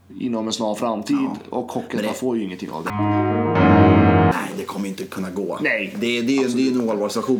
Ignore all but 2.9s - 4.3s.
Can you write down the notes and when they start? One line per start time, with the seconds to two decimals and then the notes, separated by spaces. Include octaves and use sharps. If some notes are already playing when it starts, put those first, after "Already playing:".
Already playing: G#2
2.98 D#4
3.14 F#4
3.30 A#3
3.45 E3
3.55 F#2
3.61 G#2 D#4
3.77 F#4
3.93 A#3
4.09 E3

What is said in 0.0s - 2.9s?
inom en snar framtid Ja. och det- får ju ingenting av det.